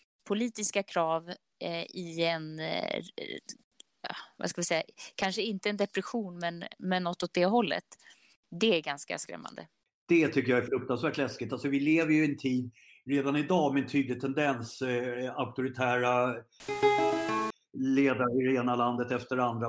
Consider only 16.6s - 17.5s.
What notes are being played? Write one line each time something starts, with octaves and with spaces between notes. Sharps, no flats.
G#4
G#4
E4
E4
A3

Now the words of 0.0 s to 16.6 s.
politiska krav eh, i en, eh, eh vad ska vi säga, kanske inte en depression men, men något åt det hållet. Det är ganska skrämmande. Det tycker jag är fruktansvärt läskigt. Alltså vi lever ju i en tid redan idag med en tydlig tendens, eh, auktoritära